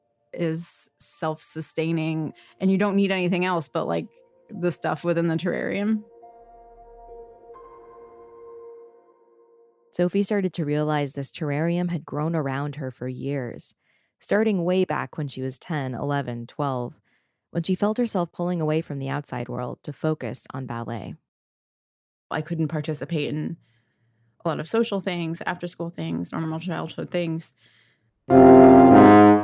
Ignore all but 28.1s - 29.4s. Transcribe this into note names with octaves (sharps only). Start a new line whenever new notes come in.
F#2 C3 F4
G#2